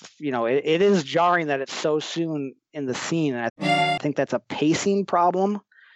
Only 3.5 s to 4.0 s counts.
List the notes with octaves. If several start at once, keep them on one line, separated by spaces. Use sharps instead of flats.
D#3 F#3 D4 F5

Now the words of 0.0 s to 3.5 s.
you know, it, it is jarring that it's so soon in the scene, and I